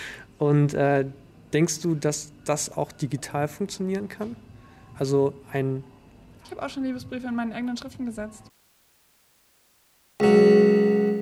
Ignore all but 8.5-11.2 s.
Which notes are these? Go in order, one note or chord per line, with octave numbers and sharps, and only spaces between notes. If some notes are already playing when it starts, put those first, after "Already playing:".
C#2 F#3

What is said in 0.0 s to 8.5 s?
Und äh, denkst du, dass das auch digital funktionieren kann? Also ein, Ich habe auch schon Liebesbriefe in meinen eigenen Schriften gesetzt.